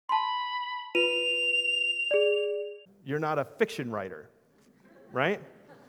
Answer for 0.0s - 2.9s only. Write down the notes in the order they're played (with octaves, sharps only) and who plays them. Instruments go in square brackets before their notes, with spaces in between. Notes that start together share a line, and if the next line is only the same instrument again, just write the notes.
[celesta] A5 C6 [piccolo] B5
[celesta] F4 B4 D#7 [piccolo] F7
[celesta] G#4 D5